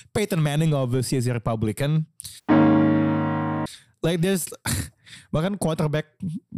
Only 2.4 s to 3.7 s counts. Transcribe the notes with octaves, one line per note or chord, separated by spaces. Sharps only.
G#2 D#3 A#3 C#4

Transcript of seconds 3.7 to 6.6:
Like there's bahkan quarterback